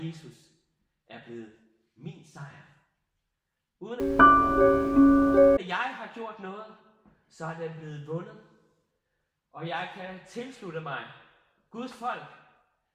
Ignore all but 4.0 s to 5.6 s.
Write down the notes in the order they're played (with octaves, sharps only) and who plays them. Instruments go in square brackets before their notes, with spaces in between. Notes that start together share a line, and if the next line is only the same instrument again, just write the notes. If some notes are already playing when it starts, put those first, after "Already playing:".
Already playing: [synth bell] C#4 G4 C#5
[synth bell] C#4 [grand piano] D6 F#6
[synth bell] G4 C#5
C#4
G4 C#5